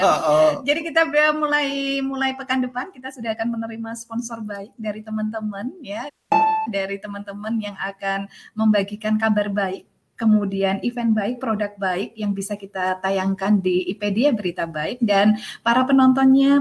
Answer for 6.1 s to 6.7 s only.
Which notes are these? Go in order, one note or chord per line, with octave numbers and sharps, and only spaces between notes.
A5